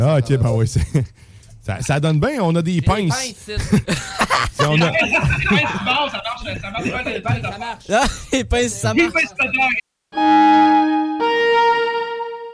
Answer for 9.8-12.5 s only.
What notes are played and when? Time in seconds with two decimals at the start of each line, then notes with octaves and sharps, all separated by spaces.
10.14 D#4 G#5
11.21 A#4 A#5